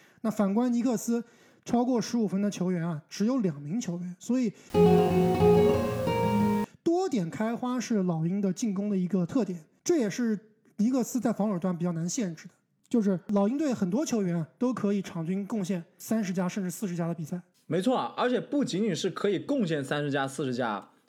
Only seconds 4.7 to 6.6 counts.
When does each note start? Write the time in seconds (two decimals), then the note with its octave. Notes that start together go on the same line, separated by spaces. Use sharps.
4.74 F3 G#4
4.86 A#3 F#4
4.98 F4
5.07 F3 F#4
5.24 A#2
5.34 F#4
5.40 F3 G#4
5.57 A#3 C#5
5.69 C#5
5.73 A#2 C5
5.90 A#2
6.06 A#2 A#4
6.23 G#3
6.40 G#3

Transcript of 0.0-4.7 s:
那反观尼克斯，超过十五分的球员啊只有两名球员，所以